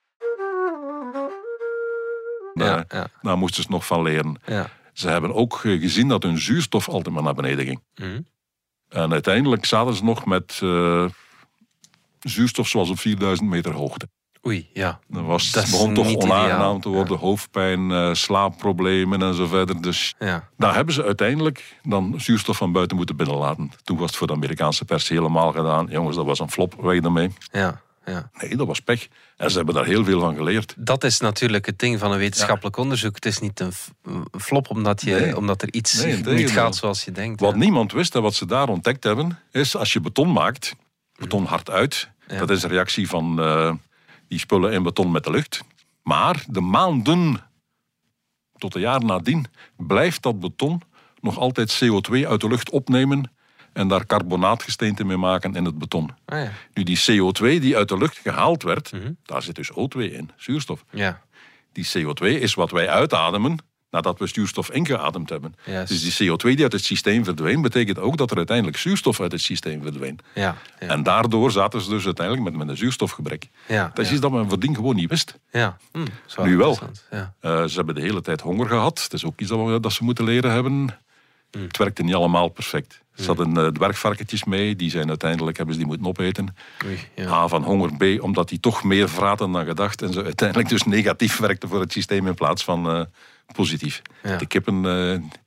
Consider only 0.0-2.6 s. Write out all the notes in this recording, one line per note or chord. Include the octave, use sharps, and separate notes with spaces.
A#4
G4
F#4
E4
D4
C#4
D4
B3
C#4
G4
A#4
A#4
G4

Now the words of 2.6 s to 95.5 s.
Ja, Eh, ja. Daar moesten ze nog van leren. Ze hebben ook eh, gezien dat hun zuurstof altijd maar naar beneden ging. Mhm. En uiteindelijk zaten ze nog met eh, zuurstof zoals op 4000 meter hoogte. Oei, ja. Dat was, Dat begon toch onaangenaam ideaal. te worden. Hoofdpijn, eh, slaapproblemen en zo verder. Dus Ja. daar hebben ze uiteindelijk dan zuurstof van buiten moeten binnenlaten. Toen was het voor de Amerikaanse pers helemaal gedaan. Jongens, dat was een flop, weg ermee. Ja. Ja. Nee, dat was pech. En ze hebben daar heel veel van geleerd. Dat is natuurlijk het ding van een wetenschappelijk onderzoek. Het is niet een flop omdat, je, Nee. omdat er iets Nee, niet gaat zoals je denkt. Wat ja. niemand wist en wat ze daar ontdekt hebben, is als je beton maakt, beton hard uit. Dat is een reactie van eh, die spullen in beton met de lucht. Maar de maanden tot een jaar nadien blijft dat beton nog altijd CO2 uit de lucht opnemen en daar carbonaatgesteente mee maken in het beton. Ah, ja. Nu, die CO2 die uit de lucht gehaald werd, Mhm. daar zit dus O2 in, zuurstof. ja. Die CO2 is wat wij uitademen nadat we zuurstof ingeademd hebben. Dus die CO2 die uit het systeem verdween, betekent ook dat er uiteindelijk zuurstof uit het systeem verdween. Ja. Ja. En daardoor zaten ze dus uiteindelijk met, met een zuurstofgebrek. Ja, Dat is iets dat men voordien gewoon niet wist. ja. Hm, zo Nu wel. Eh, ze hebben de hele tijd honger gehad. Het is ook iets dat, we- dat ze moeten leren hebben. Het werkte niet allemaal perfect. Ze hadden eh, dwergvarkentjes mee. Die zijn uiteindelijk, hebben ze die moeten opeten. Oei. A, van honger. B, omdat die toch meer vraten dan gedacht. En ze uiteindelijk dus negatief werkten voor het systeem in plaats van eh, positief. Ja. De kippen, eh,